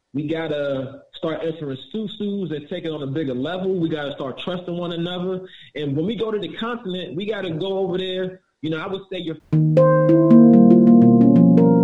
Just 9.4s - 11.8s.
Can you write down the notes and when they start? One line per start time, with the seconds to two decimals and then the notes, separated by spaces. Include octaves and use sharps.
9.53 D#3
9.77 C5
10.09 E4
10.31 A#3
10.54 G3
10.71 F4
10.87 A#3
11.02 B2
11.21 C#4
11.36 F3
11.57 A#4